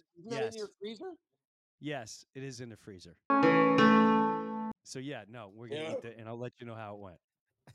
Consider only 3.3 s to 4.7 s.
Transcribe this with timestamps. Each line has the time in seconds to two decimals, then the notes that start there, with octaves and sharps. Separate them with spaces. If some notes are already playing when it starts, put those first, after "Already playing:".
Already playing: A3 C#4
3.43 E3
3.78 A3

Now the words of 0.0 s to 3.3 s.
Isn't that in your yes. freezer? Yes, it is in the freezer.